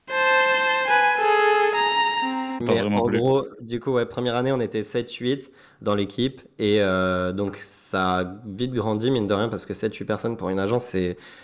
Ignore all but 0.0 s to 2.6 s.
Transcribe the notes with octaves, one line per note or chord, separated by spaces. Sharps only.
C5 A5
B4 G#5
G#4 A4
A#5
C4